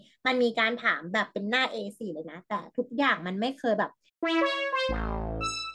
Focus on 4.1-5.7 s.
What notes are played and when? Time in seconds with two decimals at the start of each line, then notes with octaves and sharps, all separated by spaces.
4.23 E4
4.41 C#5
4.72 C5
4.89 A1
5.41 E6